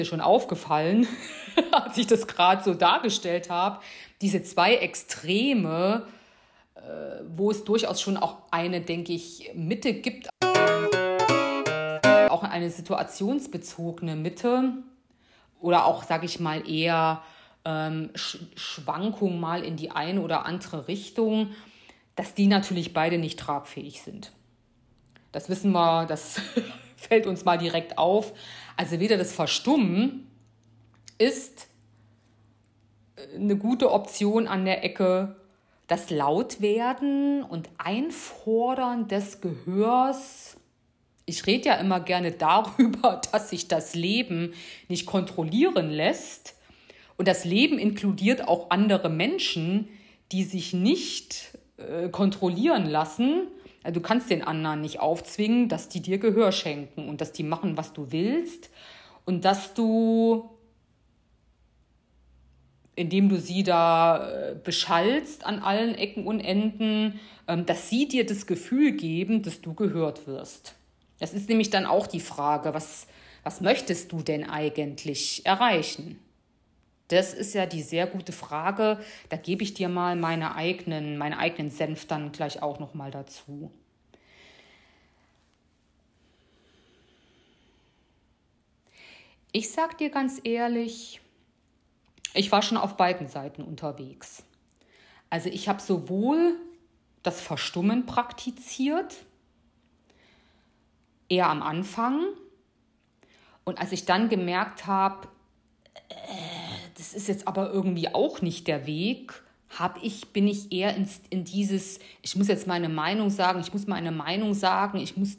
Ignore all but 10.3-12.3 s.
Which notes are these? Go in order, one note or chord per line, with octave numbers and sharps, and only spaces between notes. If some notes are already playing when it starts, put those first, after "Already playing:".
F#4
E3 G#3 D#4
G#4
F#3
A4
C#4 E4 G#4
D#3
G#3 C4 D#4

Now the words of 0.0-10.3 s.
dir schon aufgefallen, als ich das gerade so dargestellt habe, diese zwei Extreme, äh, wo es durchaus schon auch eine, denke ich, Mitte gibt,